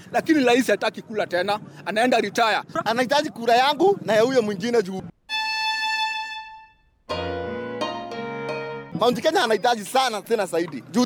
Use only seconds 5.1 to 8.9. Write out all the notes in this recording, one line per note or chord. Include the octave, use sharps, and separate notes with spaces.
A5
F2 C#4 F4 A#4 B4 D#5
A#2 G#3 C#4
F4 D#5 A#5
C#3 G#3 A#3 A#4
D#5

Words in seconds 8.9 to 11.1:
Mount Kenya anahitaji sana tena zaidi. Juu